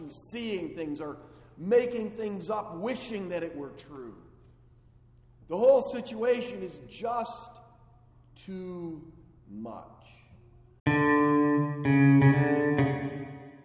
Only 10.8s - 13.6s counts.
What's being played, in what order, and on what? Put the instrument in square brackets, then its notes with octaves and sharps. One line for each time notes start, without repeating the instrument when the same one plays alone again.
[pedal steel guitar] D3
C#3
C#3
D3
C#3